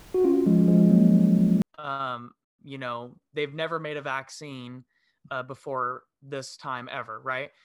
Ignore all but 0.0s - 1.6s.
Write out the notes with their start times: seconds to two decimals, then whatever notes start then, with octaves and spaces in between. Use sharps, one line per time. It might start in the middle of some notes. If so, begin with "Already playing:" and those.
0.14 F#4
0.24 C#4 F4
0.46 F3 G#3
0.68 F3 G#3
0.90 F#3 A#3